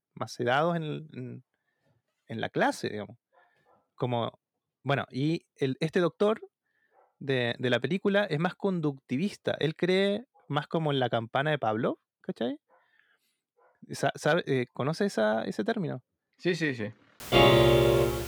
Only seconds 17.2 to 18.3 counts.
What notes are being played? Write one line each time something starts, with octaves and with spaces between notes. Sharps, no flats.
C2 A#2 G#3 C#4 F5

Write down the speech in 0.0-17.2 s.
más sedados en, en- la clase, digamos. Como, bueno, y el- este doctor de, de la película es más conductivista. Él cree más como en la campana de Pablo, ¿cachai? Eh, ¿Conoce esa, ese término? Sí, sí, sí.